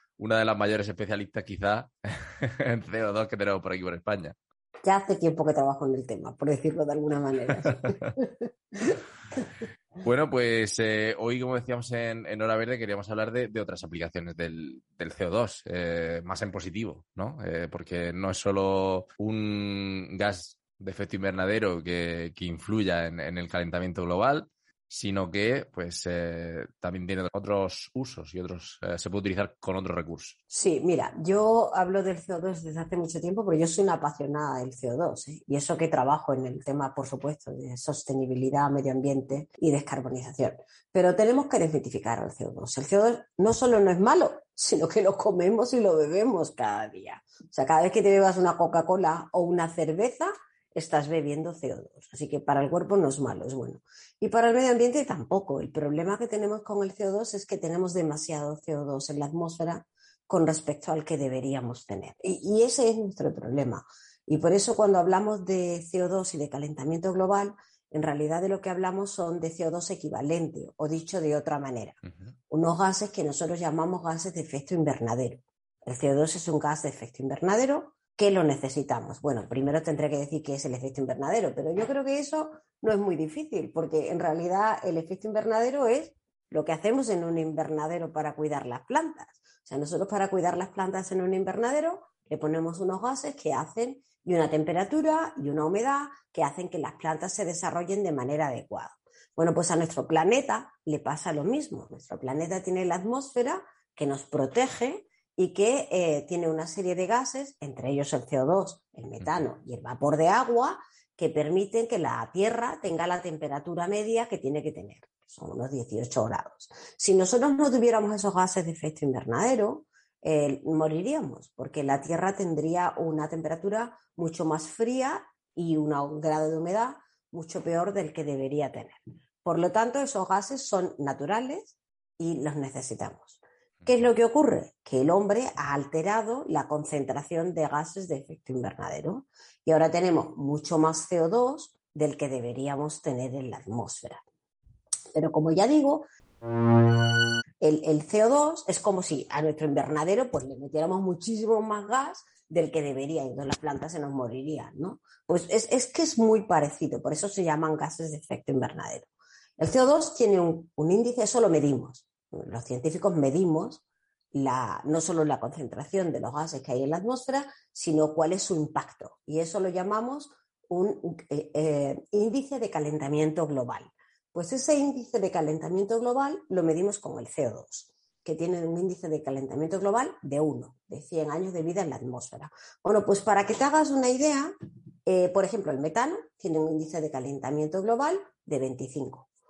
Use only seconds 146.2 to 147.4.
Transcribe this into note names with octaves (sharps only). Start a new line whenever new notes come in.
A#2
F#6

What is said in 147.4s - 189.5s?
el, CO2 es como si a nuestro invernadero pues le metiéramos muchísimo más gas del que debería entonces las plantas se nos morirían, ¿no? Pues es, es, que es muy parecido, por eso se llaman gases de efecto invernadero. El CO2 tiene un, un índice, eso lo medimos. Los científicos medimos la, no solo la concentración de los gases que hay en la atmósfera, sino cuál es su impacto. Y eso lo llamamos un eh, eh, índice de calentamiento global. Pues ese índice de calentamiento global lo medimos con el CO2, que tiene un índice de calentamiento global de 1, de 100 años de vida en la atmósfera. Bueno, pues para que te hagas una idea, eh, por ejemplo, el metano tiene un índice de calentamiento global de 25.